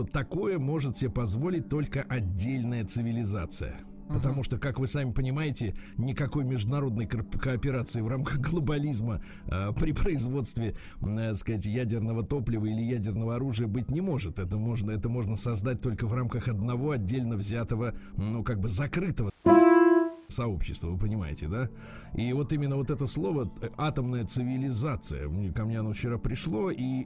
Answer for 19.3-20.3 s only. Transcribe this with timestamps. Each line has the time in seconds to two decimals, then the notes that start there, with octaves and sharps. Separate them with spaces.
19.46 E4 F4 F5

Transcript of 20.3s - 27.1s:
сообщества, вы понимаете, да? И вот именно вот это слово э, атомная цивилизация, ко мне оно вчера пришло, и